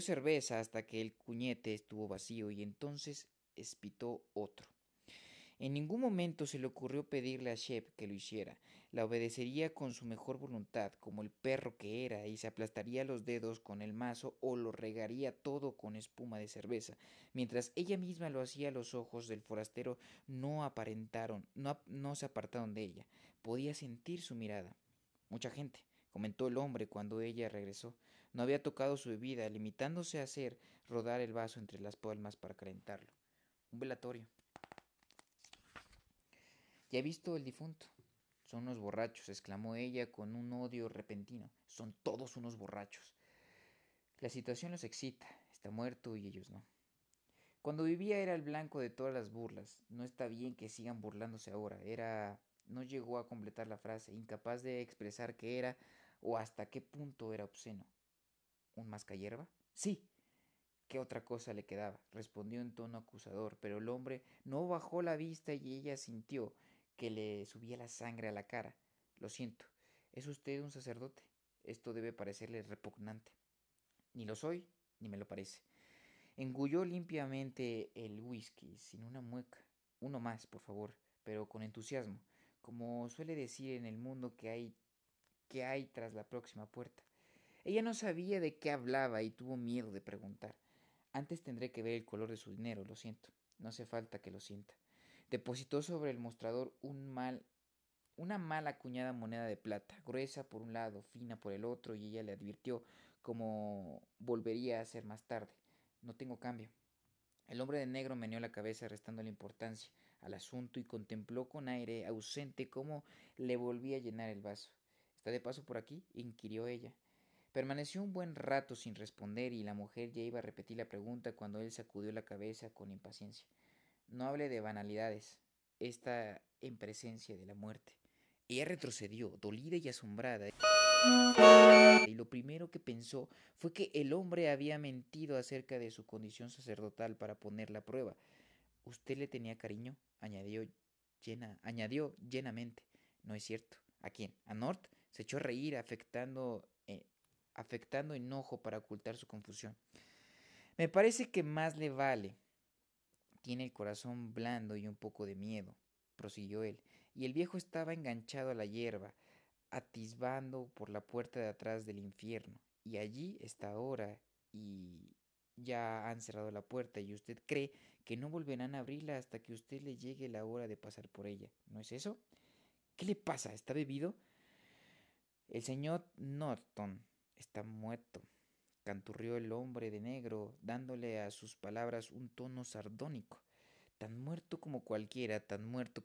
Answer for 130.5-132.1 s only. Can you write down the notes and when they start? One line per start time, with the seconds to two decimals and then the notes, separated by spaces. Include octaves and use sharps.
130.63 D#5 F#6
131.04 B3
131.38 A3 F#4 A#4 C#5 D#5
131.72 C#7 D7